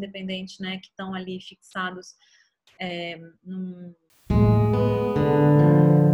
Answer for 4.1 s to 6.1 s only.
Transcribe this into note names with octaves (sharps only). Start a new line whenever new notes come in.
A2 G#3
B3
D3
F3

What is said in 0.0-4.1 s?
independente, né, que estão ali fixados é, num,